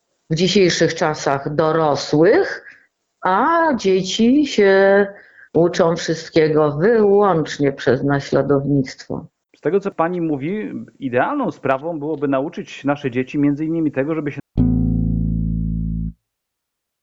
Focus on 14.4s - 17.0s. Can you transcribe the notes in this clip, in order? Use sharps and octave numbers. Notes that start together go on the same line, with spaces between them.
A1 B3